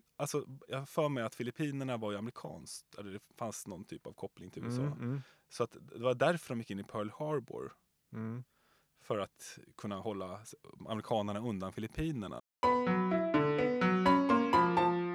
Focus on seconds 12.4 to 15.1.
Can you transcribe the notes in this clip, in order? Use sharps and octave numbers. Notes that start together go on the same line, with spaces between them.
B3 B5
F#3
E4
D3
B3
F#3
C#4 B5
A#3 C6
F3 B5
F3 A5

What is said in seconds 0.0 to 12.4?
Alltså, jag för mig att Filippinerna var ju amerikanskt. Eller det fanns någon typ av koppling till USA. Mm. Mm. Så att det var därför de gick in i Pearl Harbor. Mm. För att kunna hålla amerikanerna undan Filippinerna.